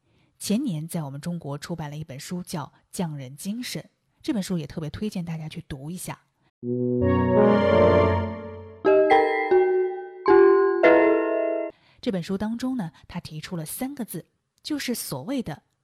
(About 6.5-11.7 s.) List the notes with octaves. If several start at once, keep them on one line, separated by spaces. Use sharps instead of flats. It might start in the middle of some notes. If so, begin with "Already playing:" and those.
B2
F#2 C#5 A#5
G#3 A#4 D5 C6
A#1 A3
D#4 G4 D#5
A4 A#4 G5 B6 C7
F#4
F4 G4 C6
E4 G#4 A4 B4 D#5 E5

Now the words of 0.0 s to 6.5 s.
前年在我们中国出版了一本书叫《匠人精神》，这本书也特别推荐大家去读一下。